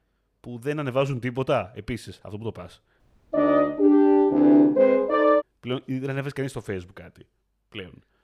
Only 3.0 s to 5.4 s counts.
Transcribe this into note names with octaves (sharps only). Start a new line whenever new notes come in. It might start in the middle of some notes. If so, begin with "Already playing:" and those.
D2 D4 D#4 D5 D#5
D4 G4
D2 C3 E3 D4
G#3 C4 B4 C5
D#4 A4 C5 D5